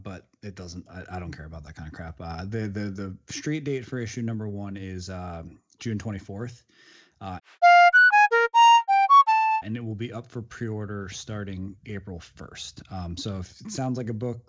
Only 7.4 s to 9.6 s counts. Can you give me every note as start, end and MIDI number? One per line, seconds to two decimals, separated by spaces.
7.62 7.88 77
7.93 8.11 90
8.12 8.25 80
8.31 8.46 70
8.54 8.76 82
8.88 9.05 79
9.09 9.21 85
9.27 9.56 81